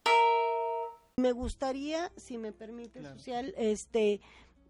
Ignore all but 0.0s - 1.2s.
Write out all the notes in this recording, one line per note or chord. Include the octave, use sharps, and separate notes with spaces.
A#4 E5